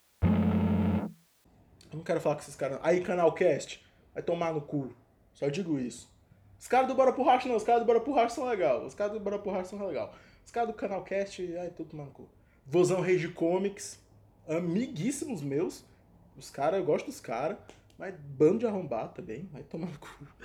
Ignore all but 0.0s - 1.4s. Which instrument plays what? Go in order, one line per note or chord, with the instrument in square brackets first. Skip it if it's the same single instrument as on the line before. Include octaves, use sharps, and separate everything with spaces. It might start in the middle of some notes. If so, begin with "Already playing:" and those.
[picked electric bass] F#2 F3 G#3 A3